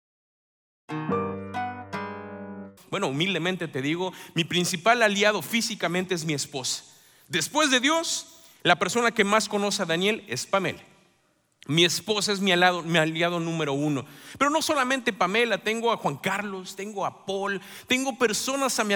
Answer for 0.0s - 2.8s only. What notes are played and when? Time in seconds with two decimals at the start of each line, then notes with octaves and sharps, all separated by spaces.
0.89 B2 D#3
1.09 G2 A#4 D6
1.54 B3 F#5
1.93 G3 G#3